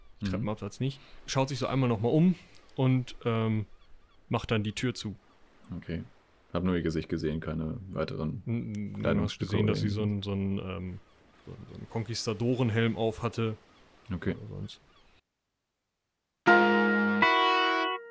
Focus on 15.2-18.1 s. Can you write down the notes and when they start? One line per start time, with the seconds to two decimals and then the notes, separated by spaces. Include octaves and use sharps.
16.47 G#2 F4 A#4
17.22 E4 F#4 B5